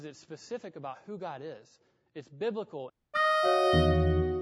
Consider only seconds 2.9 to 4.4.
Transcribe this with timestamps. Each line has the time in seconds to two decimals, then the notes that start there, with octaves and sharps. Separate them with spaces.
3.15 D#5 D#6 F6 A#6
3.43 F#4 C#5 F5
3.73 E2 D#3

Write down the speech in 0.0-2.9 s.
it's specific about who God is. It's biblical